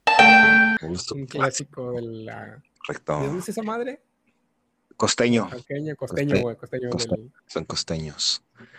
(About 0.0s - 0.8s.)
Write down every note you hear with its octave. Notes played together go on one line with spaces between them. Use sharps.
A5
A3 G5
A3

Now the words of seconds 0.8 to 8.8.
Un, clásico de la. Correcto. ¿De dónde es esa madre? Costeño. Costeño, costeño, güey. Costeño, Son costeños.